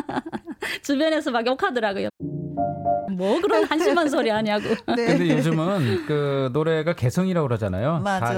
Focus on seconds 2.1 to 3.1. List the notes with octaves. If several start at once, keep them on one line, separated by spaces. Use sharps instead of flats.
F2 D3
G2 D3 D5 F5
D5 F5